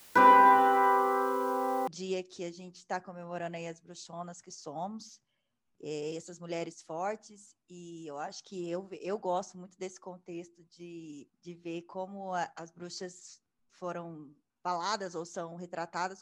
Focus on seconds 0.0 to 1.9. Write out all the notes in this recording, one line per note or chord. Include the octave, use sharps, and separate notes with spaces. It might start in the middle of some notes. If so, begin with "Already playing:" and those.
C4 G4 B4